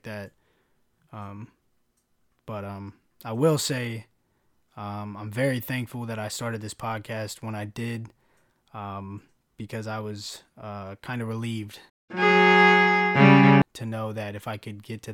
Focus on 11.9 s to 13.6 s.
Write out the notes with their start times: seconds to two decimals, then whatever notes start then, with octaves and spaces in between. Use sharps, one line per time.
12.14 F#3 G#4
13.14 C#3 G3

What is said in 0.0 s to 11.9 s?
that. Um, but um, i will say um, i'm very thankful that i started this podcast when i did um, because i was uh, kind of relieved